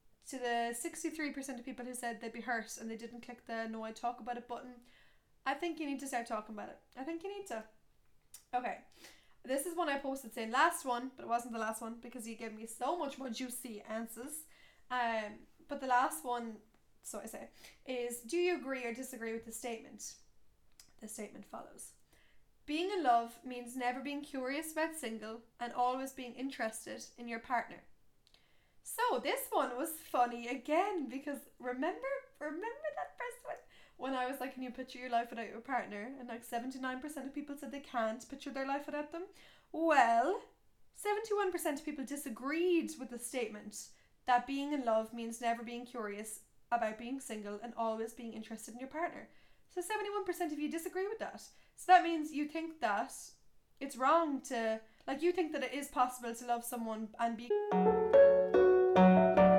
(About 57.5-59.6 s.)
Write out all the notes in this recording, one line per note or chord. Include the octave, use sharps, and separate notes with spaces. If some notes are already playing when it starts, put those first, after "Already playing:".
Already playing: G#4
F#3
A4
A4 C#5
F#4 B4
F#3 C#5
E5
F#3 D5